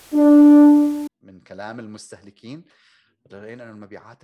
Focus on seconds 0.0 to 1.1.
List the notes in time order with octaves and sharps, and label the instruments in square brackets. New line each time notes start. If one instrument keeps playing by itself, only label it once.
[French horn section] D4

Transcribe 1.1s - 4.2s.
من كلام المستهلكين لقينا انه المبيعات